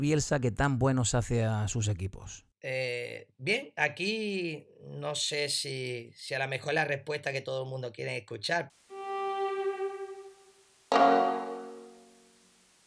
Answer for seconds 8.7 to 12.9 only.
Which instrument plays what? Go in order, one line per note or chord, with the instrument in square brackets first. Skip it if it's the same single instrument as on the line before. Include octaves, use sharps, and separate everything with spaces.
[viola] G4
[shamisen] F#3 A#3 C#4